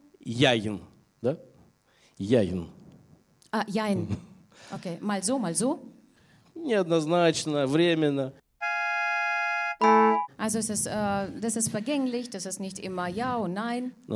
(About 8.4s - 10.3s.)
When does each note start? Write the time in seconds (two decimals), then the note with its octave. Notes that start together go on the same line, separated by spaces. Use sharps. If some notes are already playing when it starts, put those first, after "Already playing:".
8.62 F5 G#5
9.81 A3 E4 G#5 B5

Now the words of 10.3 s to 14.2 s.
Also es ist, äh, das ist vergänglich, das ist nicht immer ja und nein, Но